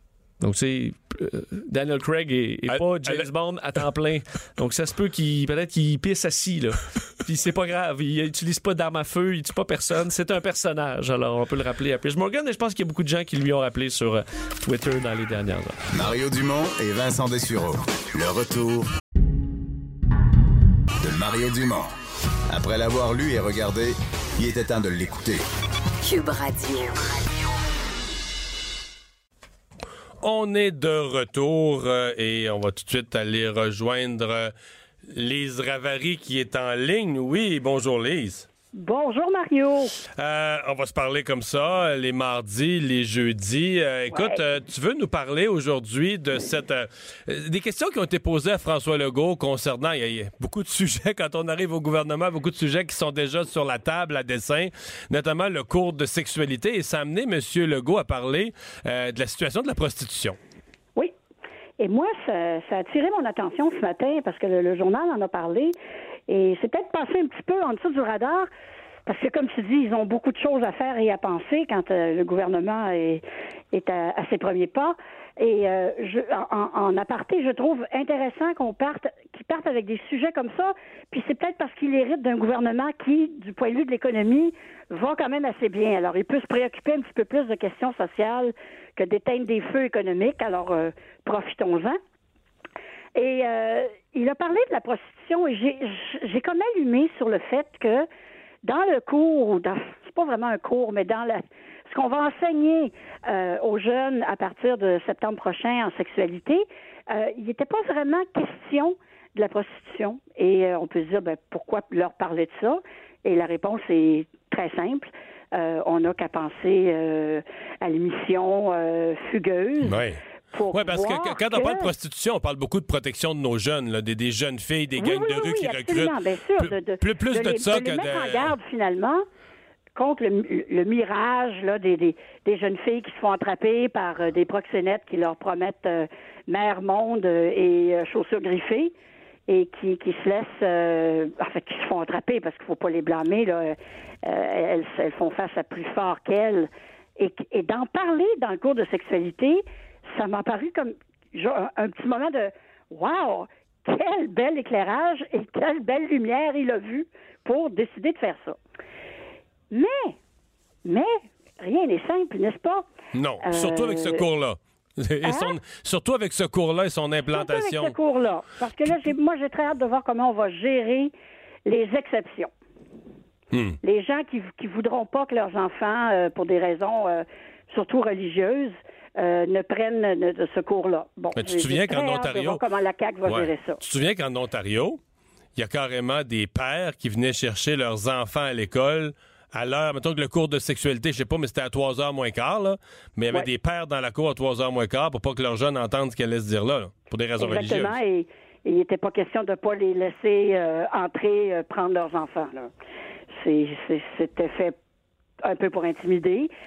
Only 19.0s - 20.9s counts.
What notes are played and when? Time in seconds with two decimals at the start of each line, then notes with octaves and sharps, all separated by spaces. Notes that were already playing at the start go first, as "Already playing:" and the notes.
19.15 C#3
20.03 B2
20.11 G#2
20.18 A#2
20.33 B2
20.47 D#3
20.61 F#2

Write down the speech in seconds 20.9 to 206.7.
de Mario Dumont. Après l'avoir lu et regardé, il était temps de l'écouter. Cube Radio. On est de retour euh, et on va tout de suite aller rejoindre Lise Ravary qui est en ligne. Oui, bonjour Lise. Bonjour Mario. Euh, on va se parler comme ça, les mardis, les jeudis. Euh, écoute, Ouais. euh, tu veux nous parler aujourd'hui de cette... euh, des questions qui ont été posées à François Legault concernant... Il y, a- il y a beaucoup de sujets, quand on arrive au gouvernement, beaucoup de sujets qui sont déjà sur la table à dessin, notamment le cours de sexualité. Et ça a amené M. Legault à parler euh, de la situation de la prostitution. Oui. Et moi, ça, ça a attiré mon attention ce matin parce que le, le journal en a parlé. Et c'est peut-être passé un petit peu en dessous du radar. Parce que, comme tu dis, ils ont beaucoup de choses à faire et à penser quand euh, le gouvernement est, à ses premiers pas. Et euh, je, en, en aparté, je trouve intéressant qu'on parte, qu'ils partent avec des sujets comme ça. Puis c'est peut-être parce qu'il hérite d'un gouvernement qui, du point de vue de l'économie, va quand même assez bien. Alors, il peut se préoccuper un petit peu plus de questions sociales que d'éteindre des feux économiques. Alors, euh, profitons-en. Et euh, il a parlé de la prostitution et j'ai, comme allumé sur le fait que dans le cours, c'est pas vraiment un cours, mais dans la, ce qu'on va enseigner euh, aux jeunes à partir de septembre prochain en sexualité, euh, il n'était pas vraiment question de la prostitution. Et on peut se dire, ben, pourquoi leur parler de ça? Et la réponse est très simple. On n'a qu'à penser à l'émission Fugueuse. Oui, parce que quand on parle de prostitution, on parle beaucoup de protection de nos jeunes, là, des, des jeunes filles, des gangs oui, de rue oui, qui recrutent. bien sûr, plus, de, plus, plus de, ça de que les de. en garde finalement contre le, le mirage là, des, des, des jeunes filles qui se font attraper par euh, des proxénètes qui leur promettent euh, mer, monde euh, et euh, chaussures griffées et qui, qui se laissent, euh, en fait, qui se font attraper parce qu'il faut pas les blâmer. Là, Euh, elles, elles font face à plus fort qu'elles. Et, et d'en parler dans le cours de sexualité, ça m'a paru comme genre, un, petit moment de Wow! Quel bel éclairage et quelle belle lumière il a vu pour décider de faire ça. Mais, mais, rien n'est simple, n'est-ce pas? Non, Euh, surtout avec ce cours-là. Et Hein? son- surtout avec ce cours-là et son Surtout implantation. avec ce cours-là. Parce que là, j'ai, moi, j'ai très hâte de voir comment on va gérer les exceptions. Hmm. Les gens qui qui voudront pas que leurs enfants, euh, pour des raisons euh, surtout religieuses, euh, ne prennent de, de ce cours-là. Bon, Mais tu te souviens qu'en Ontario- comment la CAQ va Ouais. gérer ça. Tu te souviens qu'en Ontario, il y a carrément des pères qui venaient chercher leurs enfants à l'école à l'heure, mettons que le cours de sexualité, je sais pas, mais c'était à 3 heures moins quart, là. Mais il y avait Ouais. des pères dans la cour à 3 heures moins quart pour pas que leurs jeunes entendent ce qu'elle laisse dire là, là, pour des raisons Exactement. religieuses. Et et il n'était pas question de pas les laisser euh, entrer, euh, prendre leurs enfants. Là. C'est- c'était fait un peu pour intimider,